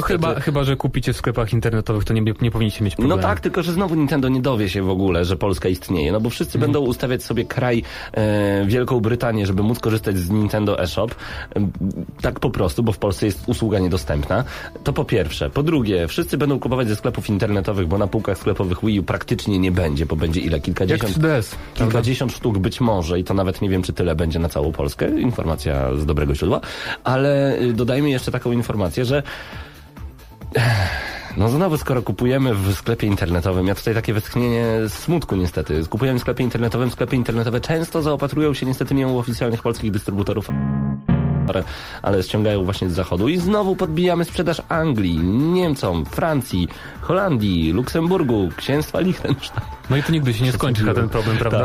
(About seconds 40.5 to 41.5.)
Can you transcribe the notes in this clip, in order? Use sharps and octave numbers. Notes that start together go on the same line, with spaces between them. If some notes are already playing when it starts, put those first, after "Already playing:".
Already playing: D#2 C#3 G#3
D#2 C#3 F3 A#3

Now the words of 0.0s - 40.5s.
No chyba, chyba, że kupicie w sklepach internetowych, to nie, nie powinniście mieć No problemu. tak, tylko że znowu Nintendo nie dowie się w ogóle, że Polska istnieje. No bo wszyscy Mhm. będą ustawiać sobie kraj e, Wielką Brytanię, żeby móc korzystać z Nintendo eShop. E, tak po prostu, bo w Polsce jest usługa niedostępna. To po pierwsze. Po drugie, wszyscy będą kupować ze sklepów internetowych, bo na półkach sklepowych Wii U praktycznie nie będzie, bo będzie ile? Jak Kilkadziesiąt? 3DS. Kilkadziesiąt sztuk być może i to nawet nie wiem, czy tyle będzie na całą Polskę. Informacja z dobrego źródła. Ale y, dodajmy jeszcze taką informację, że no znowu, skoro kupujemy w sklepie internetowym, ja tutaj takie westchnienie smutku niestety. Kupujemy w sklepie internetowym, sklepy internetowe często zaopatrują się niestety nie u oficjalnych polskich dystrybutorów,